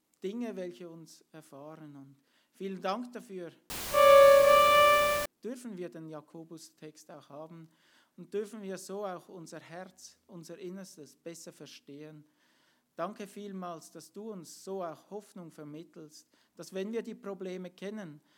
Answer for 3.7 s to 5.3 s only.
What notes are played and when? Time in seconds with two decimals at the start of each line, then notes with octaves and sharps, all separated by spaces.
3.93 C#5 D5
4.46 D5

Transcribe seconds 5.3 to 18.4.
dürfen wir den Jakobus-Text auch haben und dürfen wir so auch unser Herz, unser Innerstes besser verstehen. Danke vielmals, dass du uns so auch Hoffnung vermittelst, dass wenn wir die Probleme kennen,